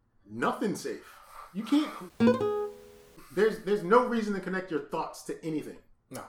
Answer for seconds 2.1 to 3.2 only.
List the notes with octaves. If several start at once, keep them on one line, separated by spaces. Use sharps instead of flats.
A#3
B4
C5
G#4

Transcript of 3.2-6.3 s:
There's there's no reason to connect your thoughts to anything. No.